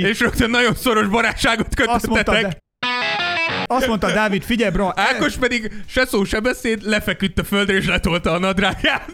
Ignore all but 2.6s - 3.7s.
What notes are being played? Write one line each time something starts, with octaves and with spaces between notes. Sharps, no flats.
B3
G#4 E5
G2 F4
E4
C2 F#2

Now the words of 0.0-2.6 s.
És rögtön nagyon szoros barátságot azt mondta, kötöttetek.